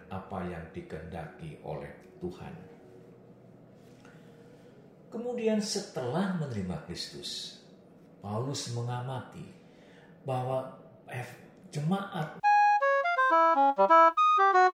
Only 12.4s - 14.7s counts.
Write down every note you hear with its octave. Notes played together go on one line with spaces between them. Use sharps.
G#5
C#5
F5
C5
E4
C#4
G3
E4
D#6
G4
F#4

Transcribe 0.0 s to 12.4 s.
apa yang dikehendaki oleh Tuhan. Kemudian setelah menerima Kristus, Paulus mengamati bahwa jemaat